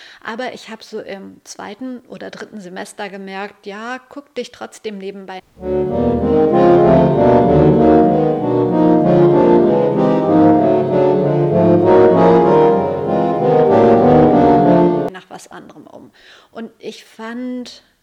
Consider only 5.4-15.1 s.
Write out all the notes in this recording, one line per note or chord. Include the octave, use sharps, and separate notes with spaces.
D2 D3 F#3
E2 B2 G3 A#3
D#3 G#3 C4
C#3 F3 G#3 C4 F4
D2 C3 F3 A3
B2 G3 A#3 D4
D#2 D3 F#3
F#3 A#3 D#4
D#3 G#3 B3
B2 F#3 A#3 D4 F#4
F3 A#3 D#4
D3 F3 G#3 C#4 F4
F2 C3 F3 A#3 D4
C#3 E3 G#3
E3 G#3 C4 D#4 G4
G#2 F3 A#3 D#4
C#3 F#3 A3
C#3 F#3 A3 D4
D3 F3 G#3
G#2 F3 A3
A2 F#3 A#3 D#4 F#4
F3 A#3 C#4 E4 G#4
D#3 G3 C4 F4 A#4
F#2 C#3 F#3
E3 G#3 C4 F4
C3 D#3 G#3 B3
A2 F#3 A#3 D4 G4
D#2 D#3 G#3 B3
C#3 F#3 A#3 D4
F3 A3 D4
C#3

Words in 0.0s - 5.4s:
Aber ich habe so im zweiten oder dritten Semester gemerkt, ja, guck dich trotzdem nebenbei